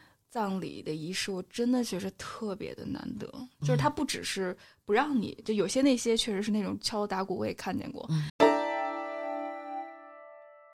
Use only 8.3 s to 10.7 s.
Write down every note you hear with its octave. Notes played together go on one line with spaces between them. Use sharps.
D4 E4 A4 D5 E5 G5 A5 A#5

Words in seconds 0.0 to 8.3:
葬礼的仪式，我真的觉得特别的难得。就是他不只是不让你，就有些那些确实是那种敲锣打鼓，我也看见过。